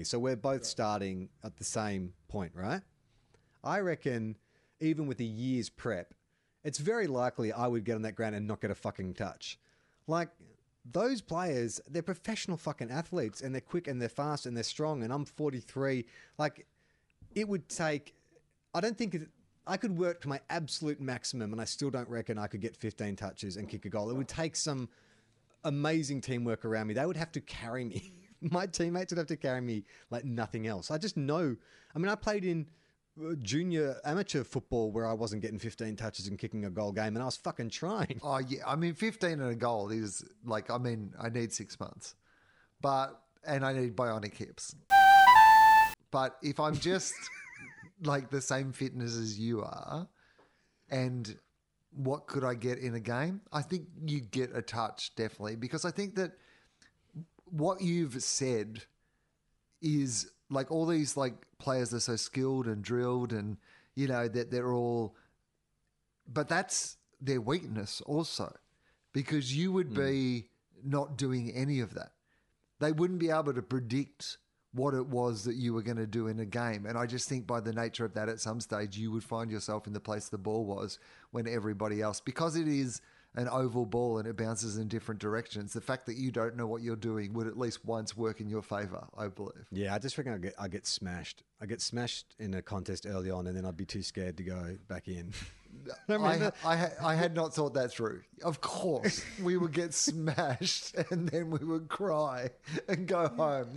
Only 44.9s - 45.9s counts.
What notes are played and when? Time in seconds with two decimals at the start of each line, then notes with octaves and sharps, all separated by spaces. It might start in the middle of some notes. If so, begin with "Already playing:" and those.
Already playing: G5
45.26 B5
45.35 A5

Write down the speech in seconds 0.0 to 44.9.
So we're both starting at the same point, right? I reckon even with a year's prep, it's very likely I would get on that ground and not get a fucking touch. Like those players, they're professional fucking athletes and they're quick and they're fast and they're strong. And I'm 43. Like it would take, I don't think I could work to my absolute maximum and I still don't reckon I could get 15 touches and kick a goal. It would take some amazing teamwork around me. They would have to carry me. My teammates would have to carry me like nothing else. I just know. I mean, I played in junior amateur football where I wasn't getting 15 touches and kicking a goal game, and I was fucking trying. Oh yeah, I mean, fifteen and a goal is like, I mean, I need six months, but and I need bionic hips.